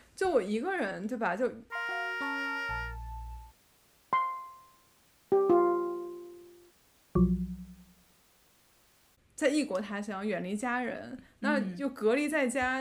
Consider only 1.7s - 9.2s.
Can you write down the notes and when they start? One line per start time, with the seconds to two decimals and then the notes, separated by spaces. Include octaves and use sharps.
1.72 A#4 F5 C6
1.89 F#4 F5
2.21 C#4 C#5 A5
2.69 A#1 A5
4.13 C6
5.32 G4
5.50 F4
7.15 B1 F3 F#3